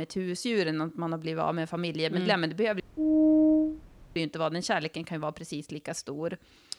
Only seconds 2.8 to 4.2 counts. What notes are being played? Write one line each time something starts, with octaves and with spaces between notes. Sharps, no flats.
D#4